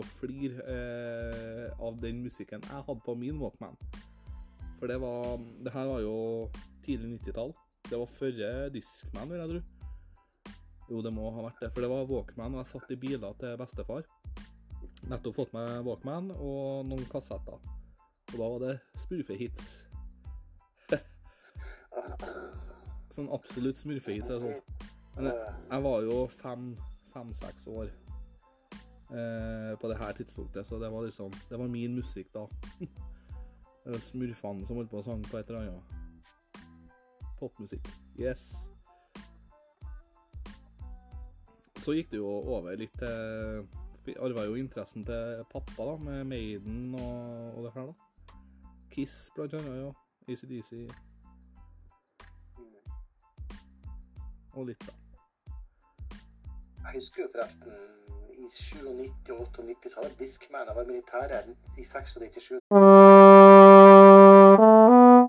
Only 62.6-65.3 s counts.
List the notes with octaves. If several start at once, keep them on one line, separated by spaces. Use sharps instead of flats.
G3
A3
B3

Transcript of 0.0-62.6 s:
å flire eh, av den musikken jeg hadde på min Walkman. For det var Det her var jo tidlig 90-tall. Det var før Discman, vil jeg tro. Jo, det må ha vært det, for det var Walkman, og jeg satt i biler til bestefar. Nettopp fått meg Walkman og noen kassetter. Og da var det smurfehits. sånn absolutt smurfehits. sånn. Men jeg, jeg var jo fem-seks år eh, på det her tidspunktet, så det var liksom Det var min musikk da. Det Smurfene som holdt på å sange på et eller annet popmusikk. Yes. Så gikk det jo over litt til Vi arva jo interessen til pappa, da, med Maiden og, og det her, da. Kiss, blant annet, ja. ACDC. Og litt, da. Jeg husker jo forresten i 97 og 98 så hadde jeg Discman. Jeg var i militæret i 96-97